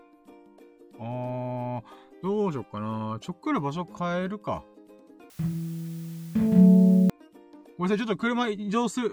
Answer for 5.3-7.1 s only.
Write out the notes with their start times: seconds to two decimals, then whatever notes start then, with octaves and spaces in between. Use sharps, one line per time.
5.39 E3
6.35 A3
6.52 F#3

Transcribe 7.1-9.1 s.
ごめんなさい、ちょっと車移動する。